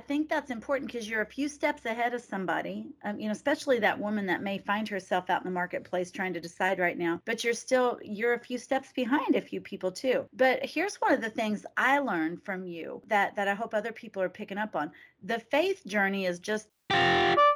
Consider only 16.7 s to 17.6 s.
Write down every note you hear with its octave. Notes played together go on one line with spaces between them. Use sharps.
F4 G4
D5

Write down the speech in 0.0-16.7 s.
think that's important because you're a few steps ahead of somebody, um, you know, especially that woman that may find herself out in the marketplace trying to decide right now. But you're still you're a few steps behind a few people too. But here's one of the things I learned from you that that I hope other people are picking up on. The faith journey is just